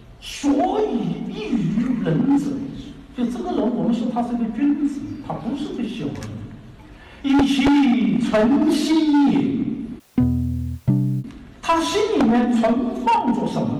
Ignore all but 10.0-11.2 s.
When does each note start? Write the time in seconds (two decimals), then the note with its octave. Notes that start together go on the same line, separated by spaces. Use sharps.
10.18 E2 B2 B3
10.88 C3 G3 D4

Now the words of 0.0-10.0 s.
所以异于人者，就这个人，我们说他是个君子，他不是个小人。以其存心也，